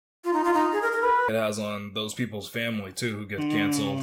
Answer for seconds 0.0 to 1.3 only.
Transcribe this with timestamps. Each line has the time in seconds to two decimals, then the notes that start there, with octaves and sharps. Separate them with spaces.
0.24 F4
0.33 D#4
0.44 F4
0.54 D#4
0.73 G#4
0.82 A#4
0.92 A#4
1.01 B4